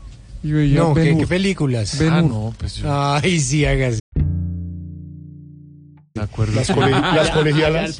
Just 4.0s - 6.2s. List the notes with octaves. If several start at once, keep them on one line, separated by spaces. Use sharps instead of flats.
F2 D3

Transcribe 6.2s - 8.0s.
Las, cole- las colegialas.